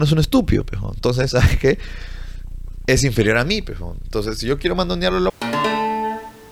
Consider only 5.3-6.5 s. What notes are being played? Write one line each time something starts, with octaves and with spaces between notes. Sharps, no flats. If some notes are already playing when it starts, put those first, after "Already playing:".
A#2
D3
A3